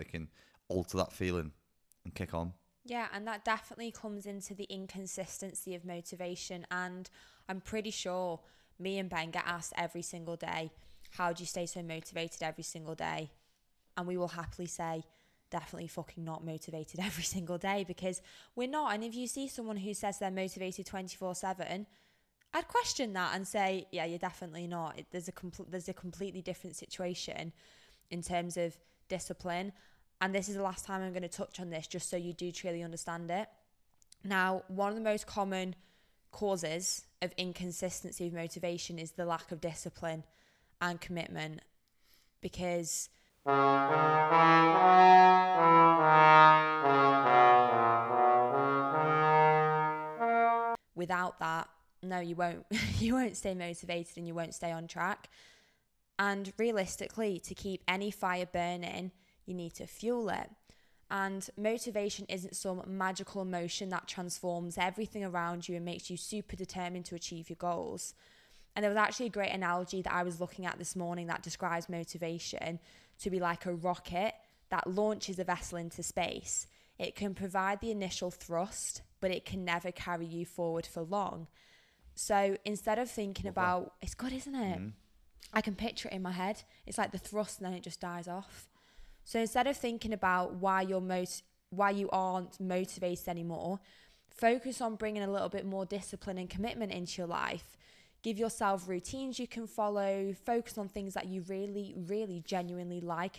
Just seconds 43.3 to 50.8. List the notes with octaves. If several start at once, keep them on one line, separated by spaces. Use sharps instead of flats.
C#3
D#3
E3
F#3
E3
D#3
C#3
B2
A#2
B2
C#3
D#3
A#3